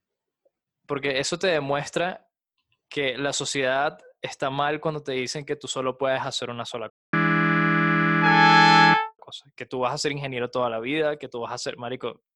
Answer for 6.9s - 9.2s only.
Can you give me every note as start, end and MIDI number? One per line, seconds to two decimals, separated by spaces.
7.13 8.94 52
7.13 8.94 56
7.13 8.94 62
8.25 9.04 69
8.25 9.04 80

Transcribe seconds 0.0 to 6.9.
Porque eso te demuestra que la sociedad está mal cuando te dicen que tú solo puedes hacer una sola